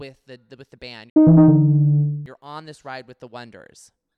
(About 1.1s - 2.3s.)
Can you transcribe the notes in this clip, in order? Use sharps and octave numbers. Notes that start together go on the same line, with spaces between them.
D#4
E3
D#4
D3